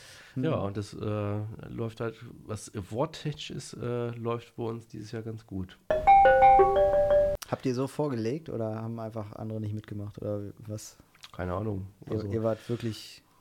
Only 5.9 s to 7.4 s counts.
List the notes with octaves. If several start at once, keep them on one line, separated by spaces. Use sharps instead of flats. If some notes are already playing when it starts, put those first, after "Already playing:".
D#5
G5
C5
G5
G4
D5
D5
D5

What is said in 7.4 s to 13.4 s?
Habt ihr so vorgelegt oder haben einfach andere nicht mitgemacht oder was? Keine Ahnung. Also, ihr, ihr wart wirklich